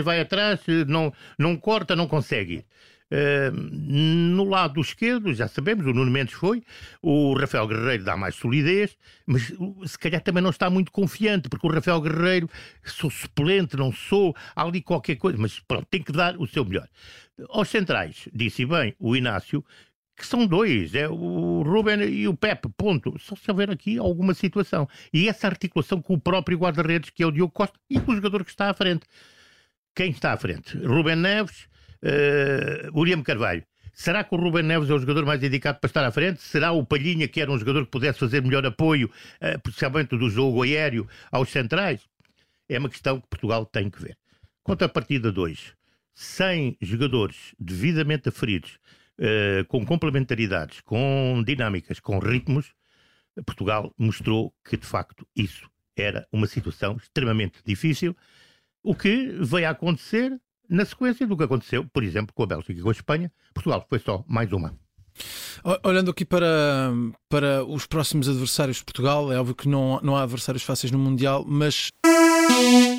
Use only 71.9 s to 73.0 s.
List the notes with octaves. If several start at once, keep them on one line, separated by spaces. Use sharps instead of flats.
E4
B3